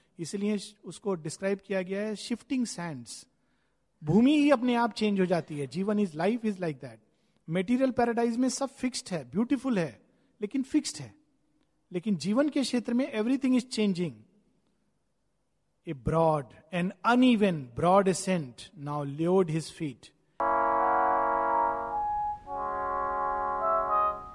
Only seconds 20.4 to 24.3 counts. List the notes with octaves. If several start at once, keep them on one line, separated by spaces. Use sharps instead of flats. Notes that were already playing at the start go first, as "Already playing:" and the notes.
Already playing: A#3 C#4 E4
F#5
A#5
G#5
G#3 C#4 F#4 G#5
E5
D#5